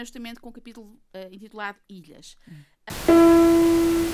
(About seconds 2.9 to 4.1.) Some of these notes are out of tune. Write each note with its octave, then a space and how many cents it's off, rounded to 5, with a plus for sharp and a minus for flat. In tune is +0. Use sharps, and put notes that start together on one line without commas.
E4 +25